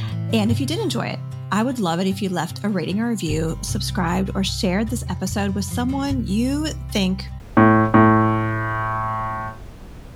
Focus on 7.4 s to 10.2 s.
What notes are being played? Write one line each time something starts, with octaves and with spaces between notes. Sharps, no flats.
A2
A2